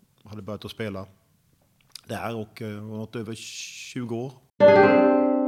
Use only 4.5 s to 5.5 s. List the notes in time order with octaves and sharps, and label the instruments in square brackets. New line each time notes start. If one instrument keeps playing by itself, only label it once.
[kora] D4
G#4
G4
C4